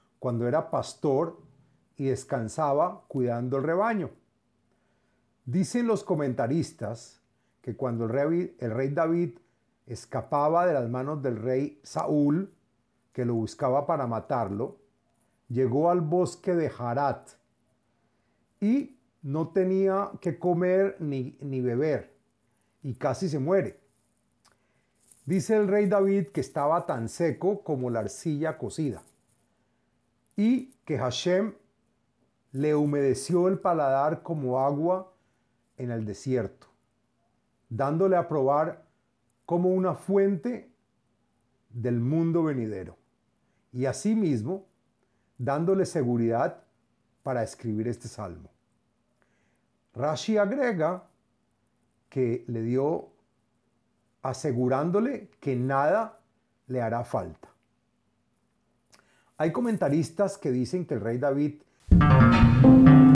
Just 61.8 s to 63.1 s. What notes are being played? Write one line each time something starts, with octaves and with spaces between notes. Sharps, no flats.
F3
D3
C3
A#2
A#2
F3 C4
D3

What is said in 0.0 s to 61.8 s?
cuando era pastor y descansaba cuidando el rebaño. Dicen los comentaristas que cuando el rey, el rey David escapaba de las manos del rey Saúl, que lo buscaba para matarlo, llegó al bosque de Harat y no tenía que comer ni, ni beber y casi se muere. Dice el rey David que estaba tan seco como la arcilla cocida y que Hashem le humedeció el paladar como agua en el desierto, dándole a probar como una fuente del mundo venidero y asimismo dándole seguridad para escribir este salmo. Rashi agrega que le dio asegurándole que nada le hará falta. Hay comentaristas que dicen que el rey David